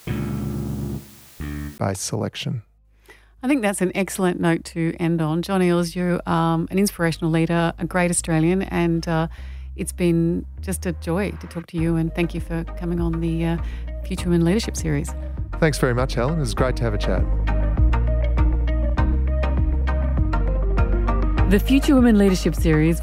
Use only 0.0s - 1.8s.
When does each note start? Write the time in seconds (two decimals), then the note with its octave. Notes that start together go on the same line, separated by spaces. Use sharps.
0.07 C#2 A#2 D3
1.40 D2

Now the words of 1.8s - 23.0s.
based selection. I think that's an excellent note to end on. John Eales, you're um, an inspirational leader, a great Australian, and uh, it's been just a joy to talk to you. And thank you for coming on the uh, Future Women Leadership Series. Thanks very much, Helen. It was great to have a chat. The Future Women Leadership Series